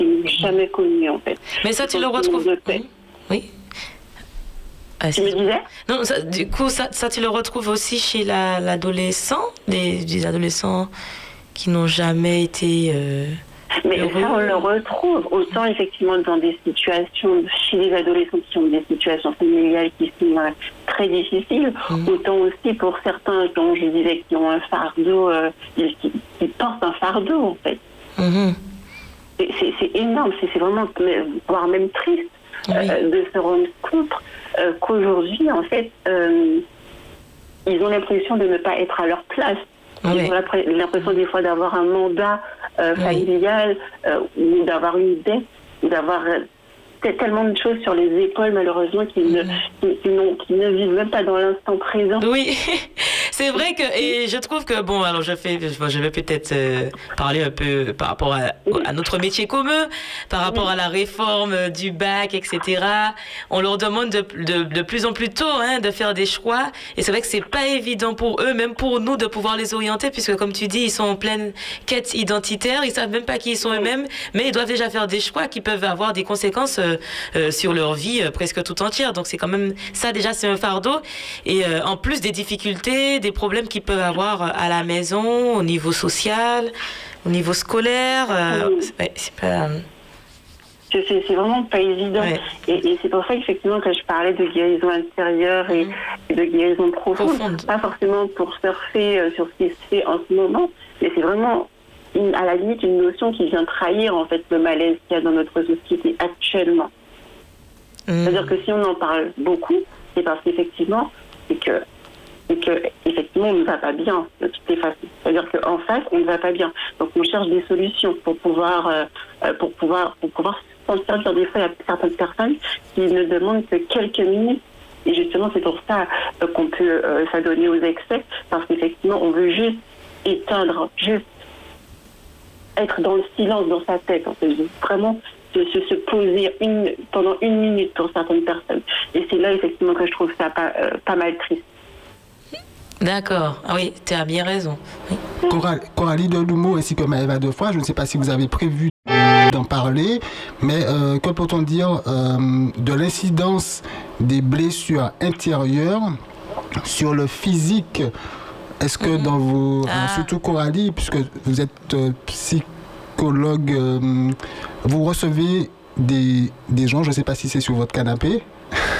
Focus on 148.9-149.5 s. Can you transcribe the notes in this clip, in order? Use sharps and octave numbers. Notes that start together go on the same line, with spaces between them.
B2 G4 A4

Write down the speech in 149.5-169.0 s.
d'en parler, mais euh, que peut-on dire euh, de l'incidence des blessures intérieures sur le physique? Est-ce que dans vos... Ah. surtout Coralie, puisque vous êtes euh, psychologue, vous recevez des, des gens, je ne sais pas si c'est sur votre canapé,